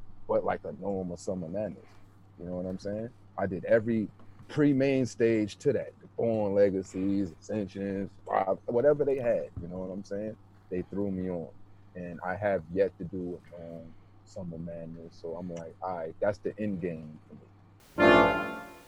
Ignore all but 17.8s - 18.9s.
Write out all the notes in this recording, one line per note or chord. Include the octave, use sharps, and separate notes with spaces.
A1 G2 F3 A3 C#4 D4 F4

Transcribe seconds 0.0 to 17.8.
but like a NOME or Summer Madness. You know what I'm saying? I did every pre-main stage to that. The Born Legacies, Ascensions, whatever they had. You know what I'm saying? They threw me on, and I have yet to do um, Summer Madness. So I'm like, all right, that's the end game for me.